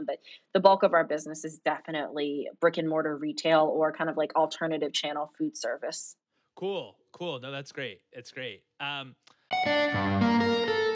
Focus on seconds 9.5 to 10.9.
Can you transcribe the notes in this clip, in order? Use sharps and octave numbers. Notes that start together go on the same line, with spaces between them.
F#5
D4
G2
A#3
A#4
A4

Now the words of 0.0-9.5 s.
But the bulk of our business is definitely brick and mortar retail or kind of like alternative channel food service. Cool. Cool. No, that's great. It's great. Um,